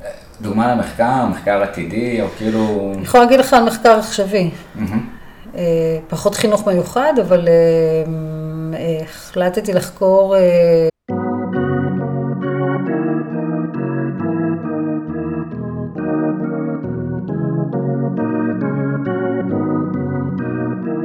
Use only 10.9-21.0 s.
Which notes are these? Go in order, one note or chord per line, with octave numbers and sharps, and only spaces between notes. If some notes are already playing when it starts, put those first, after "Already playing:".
G#2 F#3 B3
F#2 C#3 F#3 B3 F#4
C#3 F#3 A#3
C#3 F#3 C#4 F#4
D#3 A#3 E4
E3 A#3 D#4
C#3 F#3 A#3 E4
G#2 E3 A#3 E4
D#3 A#3 D#4
E2 D#3 A#3 E4
E2 B2 G#3
D#3 F#3 A#3 D#4
D#3 A#3 C#4
E2 B2 F#3
C#3 E3 G#3
C#3 F#3 A#3
A#2 F#3 A#3 D#4
C#3 G#3 C#4
A#2 F#3 C#4 F#4
G#2 D#3 F#3 B3
F#2 C#3 F#3 B3
B2 F#3 A#3 D#4
D#3 A#3 E4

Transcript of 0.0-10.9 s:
דוגמה למחקר, מחקר עתידי, או כאילו... אני יכולה להגיד לך על מחקר עכשווי. אה, פחות חינוך מיוחד, אבל אה, אה, החלטתי לחקור אה,